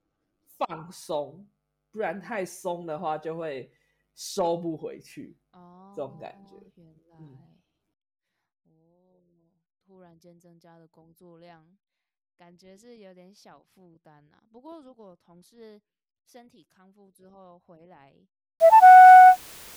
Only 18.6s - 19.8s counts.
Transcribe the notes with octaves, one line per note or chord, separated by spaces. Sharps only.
E5
A5
F#5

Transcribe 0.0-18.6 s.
放松，不然太松的话就会收不回去。哦，这种感觉。原来，哦，突然间增加的工作量，感觉是有点小负担呐。不过，如果同事身体康复之后回来